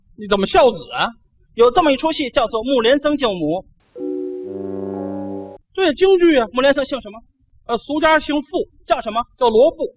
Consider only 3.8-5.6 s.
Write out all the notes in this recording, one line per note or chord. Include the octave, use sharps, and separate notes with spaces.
D4 F#4 B4
G2
C#5 F5 G#5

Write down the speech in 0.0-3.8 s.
你怎么孝子啊？有这么一出戏叫做《木莲僧救母》，